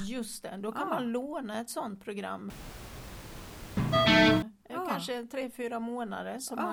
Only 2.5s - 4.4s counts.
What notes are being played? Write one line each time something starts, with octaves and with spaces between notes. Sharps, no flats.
B2 D#3 G#3
G2 A#2 E5 D#6
D#1 F#3 A3 B3 D#4
A#2 F3 F#3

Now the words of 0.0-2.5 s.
Just det, då kan man låna ett sådant program.